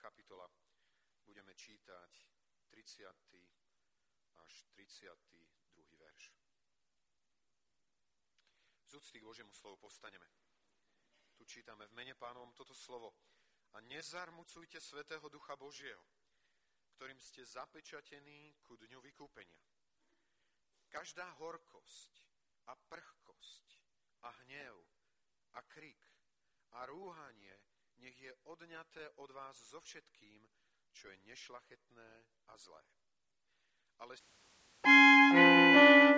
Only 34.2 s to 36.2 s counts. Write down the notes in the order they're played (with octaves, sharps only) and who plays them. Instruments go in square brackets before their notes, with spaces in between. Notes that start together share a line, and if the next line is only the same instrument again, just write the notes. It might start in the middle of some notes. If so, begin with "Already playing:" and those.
[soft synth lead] C#4 [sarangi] G#5 [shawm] C6
[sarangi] F3 [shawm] B4
[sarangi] D4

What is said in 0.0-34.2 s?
kapitola, budeme čítať 30. až 32. verš. Z úcty k Božiemu slovu postaneme. Tu čítame v mene pánovom toto slovo. A nezarmucujte Svetého Ducha Božieho, ktorým ste zapečatení ku dňu vykúpenia. Každá horkosť a prchkosť a hnev a krik a rúhanie nech je odňaté od vás so všetkým, čo je nešlachetné a zlé. Ale